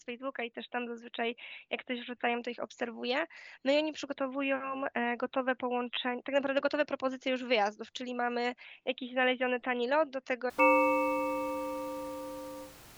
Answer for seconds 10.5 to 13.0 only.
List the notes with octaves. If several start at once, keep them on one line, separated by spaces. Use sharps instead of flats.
D4 C5 A#5 D6 C#7 E7